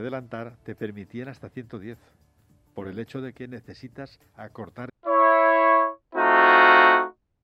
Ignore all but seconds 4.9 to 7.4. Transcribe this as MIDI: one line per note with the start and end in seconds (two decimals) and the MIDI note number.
5.07 5.88 64
5.07 5.88 73
6.16 7.04 57
6.16 7.04 60
6.16 7.04 63
6.16 7.04 65
6.16 7.04 66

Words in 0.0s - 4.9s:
adelantar te permitían hasta 110, por el hecho de que necesitas acortar